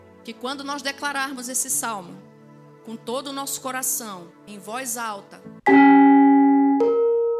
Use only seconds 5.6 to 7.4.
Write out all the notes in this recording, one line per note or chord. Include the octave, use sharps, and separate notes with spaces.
C#4 G4 G#5 B6
A#4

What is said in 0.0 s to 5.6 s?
que quando nós declararmos esse salmo, com todo o nosso coração, em voz alta,